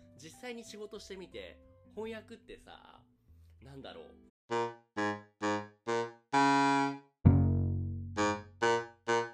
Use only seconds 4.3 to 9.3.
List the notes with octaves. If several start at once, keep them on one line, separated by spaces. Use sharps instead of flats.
A#2
G#2
G#2
A#2
C#3
F#1 F#2 C#3 A#3
G#2
A#2
A#2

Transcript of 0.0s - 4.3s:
実際に仕事してみて、翻訳ってさ、なんだろう。